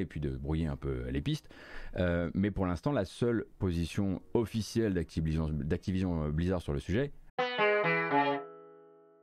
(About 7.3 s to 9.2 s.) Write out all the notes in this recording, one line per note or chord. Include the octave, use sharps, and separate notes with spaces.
B3
G#3
E3
C#3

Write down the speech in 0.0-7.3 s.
et puis de brouiller un peu les pistes. mais pour l'instant, la seule position officielle d'Activision Blizzard sur le sujet,